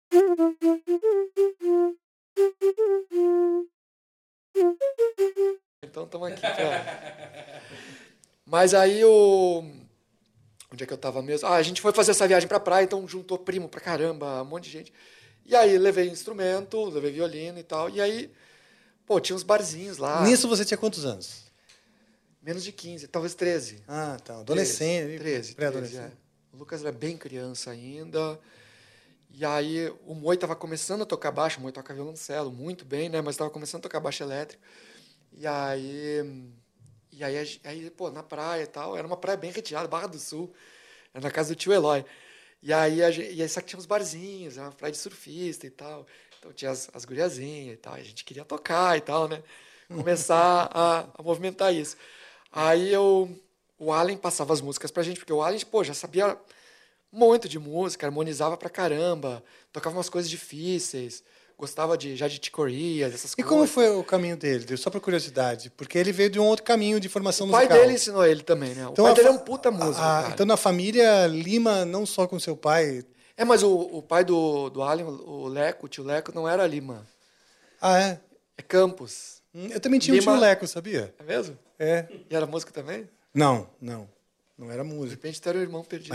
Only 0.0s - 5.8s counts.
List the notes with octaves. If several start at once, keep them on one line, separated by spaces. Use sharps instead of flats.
F4
G4
F4
E4
E4
F4
A4
G4
G4
F4
G4
G4
A4
G4
F4
G4
F4
C#5
A#4
G4
G4